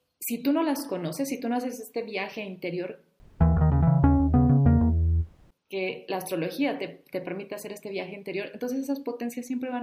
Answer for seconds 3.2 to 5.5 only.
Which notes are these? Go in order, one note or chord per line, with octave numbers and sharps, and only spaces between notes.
D#2 E3
D#2 D#3
C#3
C#3 E3
D#2 C#4
D#2
C#3 B3
C#3
E2 A#3
E2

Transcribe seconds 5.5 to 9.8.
que la astrología te, te, permite hacer este viaje interior, entonces esas potencias siempre van